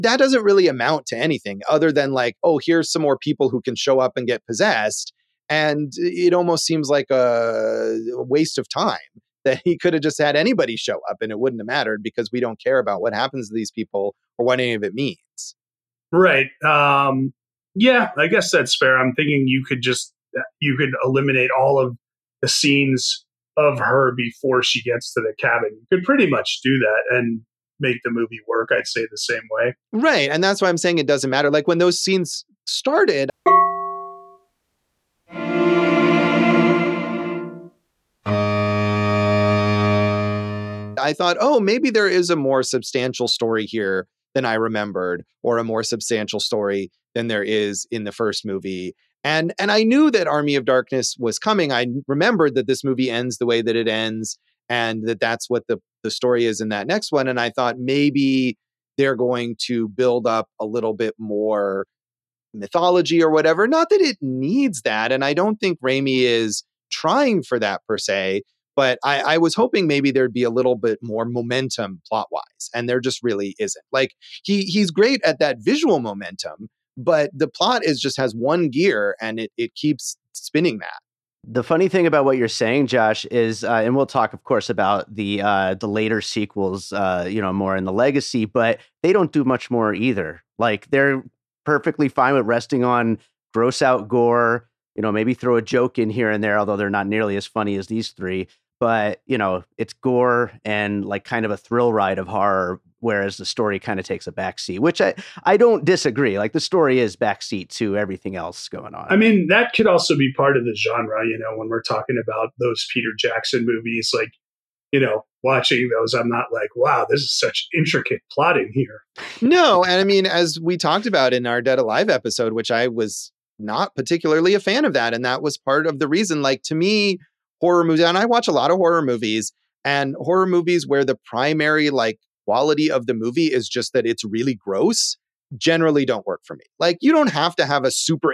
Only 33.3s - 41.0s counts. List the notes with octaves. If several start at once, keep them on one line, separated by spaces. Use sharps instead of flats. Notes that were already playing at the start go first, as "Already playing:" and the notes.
G4 F5 C#6
E3 F3 A#3 D4 E4 F4
G#2 D#5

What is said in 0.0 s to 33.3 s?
that doesn't really amount to anything other than like oh here's some more people who can show up and get possessed and it almost seems like a waste of time that he could have just had anybody show up and it wouldn't have mattered because we don't care about what happens to these people or what any of it means. Right. Um, yeah, I guess that's fair. I'm thinking you could just you could eliminate all of the scenes of her before she gets to the cabin. You could pretty much do that and make the movie work. I'd say the same way. Right. And that's why I'm saying it doesn't matter. Like when those scenes started,